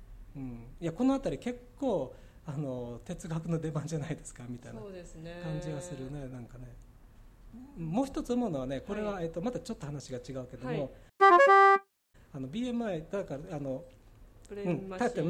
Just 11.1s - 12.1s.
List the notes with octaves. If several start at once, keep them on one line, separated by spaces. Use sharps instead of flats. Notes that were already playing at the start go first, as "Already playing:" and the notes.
G4
F4
C#5
G4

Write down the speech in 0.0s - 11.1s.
うん、いやこの辺り結構あの哲学の出番じゃないですかみたいな感じがするねなんかね。もう一つ思うのはねこれは、はい、えっと、またちょっと話が違うけども、はい、